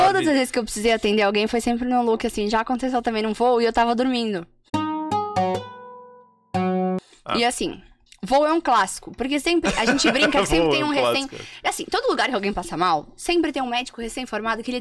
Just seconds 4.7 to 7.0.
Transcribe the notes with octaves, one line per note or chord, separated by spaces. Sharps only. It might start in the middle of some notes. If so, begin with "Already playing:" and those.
D#4
G#4
F#3
B4
F#3